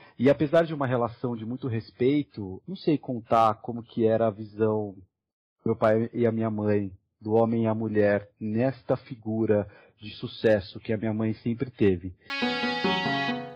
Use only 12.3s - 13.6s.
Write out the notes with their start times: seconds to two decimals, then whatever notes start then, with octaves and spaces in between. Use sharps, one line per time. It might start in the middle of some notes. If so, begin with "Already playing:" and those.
Already playing: C#4
12.42 B3
12.63 B3
12.84 F#3
13.05 C#3
13.28 B3